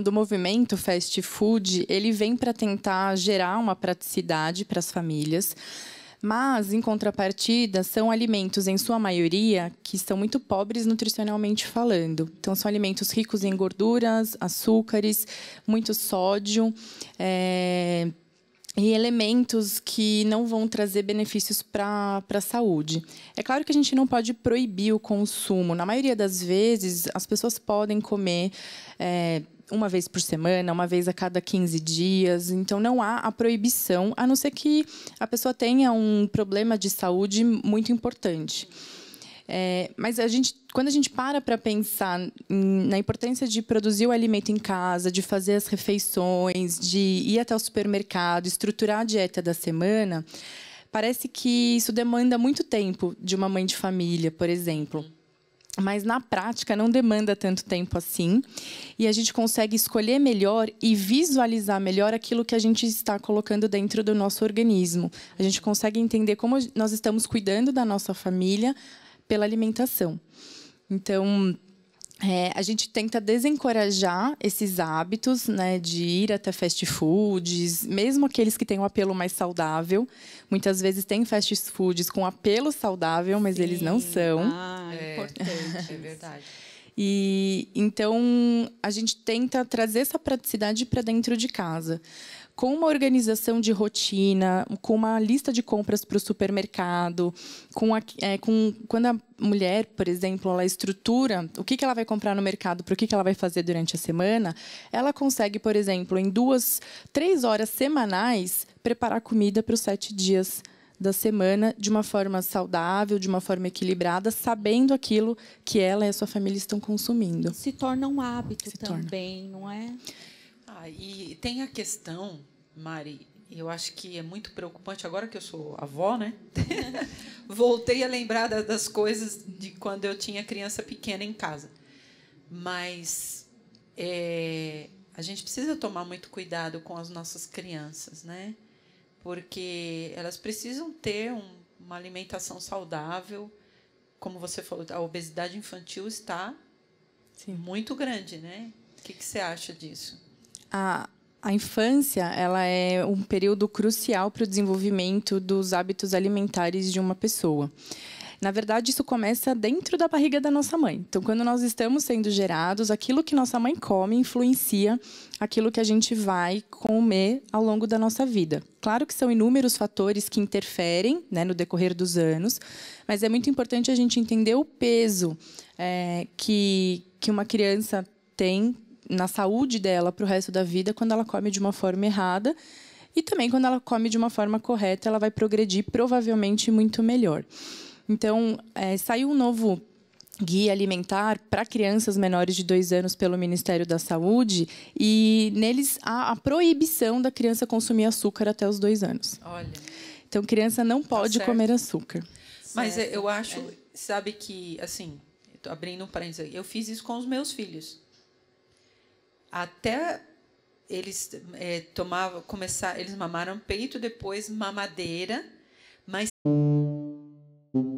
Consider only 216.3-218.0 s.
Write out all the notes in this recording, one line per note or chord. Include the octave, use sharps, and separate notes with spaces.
D3
C3